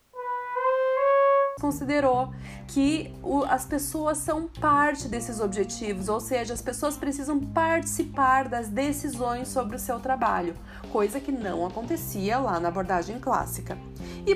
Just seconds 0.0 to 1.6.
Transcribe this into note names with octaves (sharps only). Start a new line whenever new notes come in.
B4
C5
C#5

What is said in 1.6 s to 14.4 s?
considerou, que o, as pessoas são parte desses objetivos, ou seja, as pessoas precisam participar das decisões sobre o seu trabalho, coisa que não acontecia lá na abordagem clássica. E